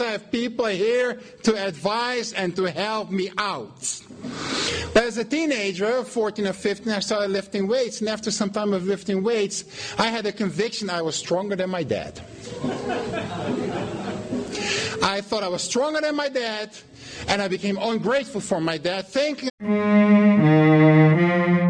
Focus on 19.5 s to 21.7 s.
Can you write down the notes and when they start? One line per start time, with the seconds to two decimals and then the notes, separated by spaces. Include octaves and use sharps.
19.64 G#3
20.42 D#3
21.17 F3